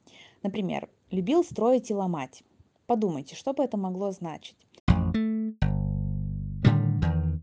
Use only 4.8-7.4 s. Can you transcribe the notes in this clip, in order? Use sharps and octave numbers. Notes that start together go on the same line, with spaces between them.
A1 F2
A3
G1
A2 D3 D#3 G3
E2 D#3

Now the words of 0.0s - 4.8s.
Например, любил строить и ломать. Подумайте, что бы это могло значить.